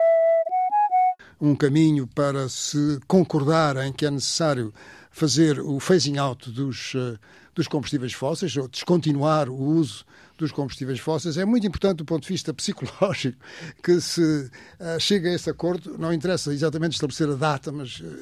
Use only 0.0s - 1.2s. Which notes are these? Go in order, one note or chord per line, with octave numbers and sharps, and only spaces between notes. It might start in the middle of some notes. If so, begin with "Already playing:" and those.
Already playing: E5
E5
F#5
G#5
F#5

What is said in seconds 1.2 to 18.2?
um caminho para se concordar em que é necessário fazer o phasing out dos, eh, dos combustíveis fósseis, ou descontinuar o uso dos combustíveis fósseis, é muito importante do ponto de vista psicológico que se uh, chegue a esse acordo. Não interessa exatamente estabelecer a data, mas